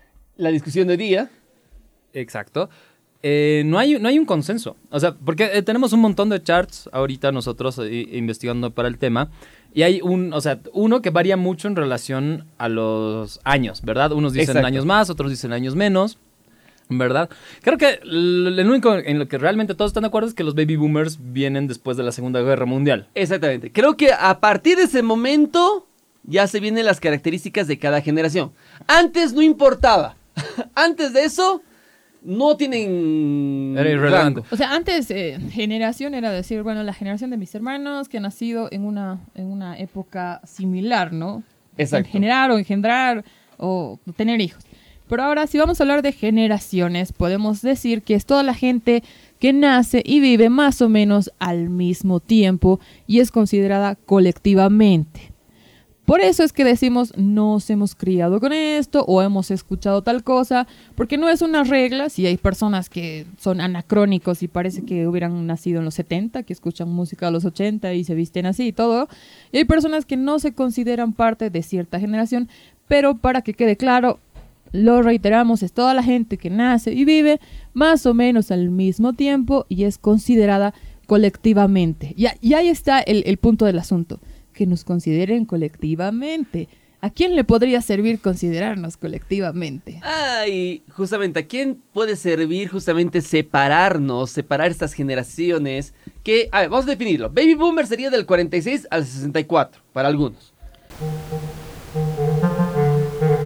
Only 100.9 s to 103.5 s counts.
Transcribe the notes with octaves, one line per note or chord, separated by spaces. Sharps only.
D#3
D#3
D#3
D3
D#3
F3
F3
D3
D#3
D3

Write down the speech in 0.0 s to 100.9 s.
La discusión de día. Exacto. eh, no, hay, no hay un consenso. O sea, porque eh, tenemos un montón de charts ahorita nosotros investigando para el tema. Y hay un, o sea, uno que varía mucho en relación a los años, ¿verdad? Unos dicen Exacto. años más, otros dicen años menos. ¿Verdad? Creo que lo único en lo que realmente todos están de acuerdo es que los baby boomers vienen después de la Segunda Guerra Mundial. Exactamente. Creo que a partir de ese momento ya se vienen las características de cada generación. Antes no importaba. Antes de eso no tienen Era irrelevante. rango. O sea, antes eh, generación era decir, bueno, la generación de mis hermanos que han nacido en una, en una época similar, ¿no? Exacto. En generar o engendrar o tener hijos. Pero ahora, si vamos a hablar de generaciones, podemos decir que es toda la gente que nace y vive más o menos al mismo tiempo y es considerada colectivamente. Por eso es que decimos nos hemos criado con esto o hemos escuchado tal cosa, porque no es una regla, si hay personas que son anacrónicos y parece que hubieran nacido en los 70, que escuchan música a los 80 y se visten así y todo, y hay personas que no se consideran parte de cierta generación, pero para que quede claro, lo reiteramos, es toda la gente que nace y vive más o menos al mismo tiempo y es considerada colectivamente. Y, ahí está el punto del asunto, que nos consideren colectivamente. ¿A quién le podría servir considerarnos colectivamente? Ay, justamente, ¿a quién puede servir justamente separarnos, separar estas generaciones? Que, a ver, vamos a definirlo. Baby Boomer sería del 46 al 64, para algunos.